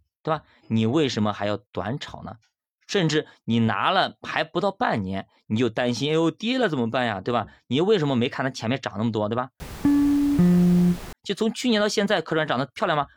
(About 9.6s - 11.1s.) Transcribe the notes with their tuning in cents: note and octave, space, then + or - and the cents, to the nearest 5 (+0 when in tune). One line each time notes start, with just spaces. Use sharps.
D4 -45
F3 +25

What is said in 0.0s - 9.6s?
对吧？你为什么还要短炒呢？甚至你拿了还不到半年，你就担心，哎呦跌了怎么办呀，对吧？你为什么没看它前面涨那么多，对吧？